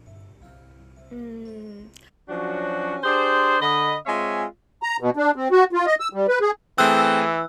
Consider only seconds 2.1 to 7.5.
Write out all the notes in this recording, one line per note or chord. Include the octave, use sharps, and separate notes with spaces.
F3 F#3 C#4 D4 F#4
D4 G4 G#4 C5
D3 D#5 B5
G#3 C4 F4 C#5 E5 G#5
A#5
B2
D4
C4
F#4
F4
D#5
E6
G3
B4
G#4
E3 A3 C4 G#4 E6 F#6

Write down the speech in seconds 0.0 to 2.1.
Uhm,